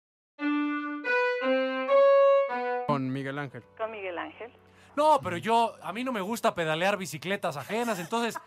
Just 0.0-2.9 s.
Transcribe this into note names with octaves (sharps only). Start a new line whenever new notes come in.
D4
B4
C4
C#5
B3